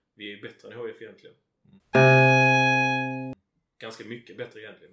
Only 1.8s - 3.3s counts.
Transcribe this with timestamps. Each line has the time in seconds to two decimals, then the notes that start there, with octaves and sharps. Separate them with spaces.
1.95 C3 G#5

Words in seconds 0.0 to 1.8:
Vi är bättre än HIF egentligen.